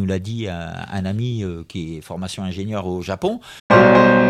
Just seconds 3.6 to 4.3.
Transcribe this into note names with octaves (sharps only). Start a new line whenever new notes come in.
B1 B2 G3 C5
C5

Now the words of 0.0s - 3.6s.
l'a dit un, un ami euh, qui est formation ingénieur au Japon,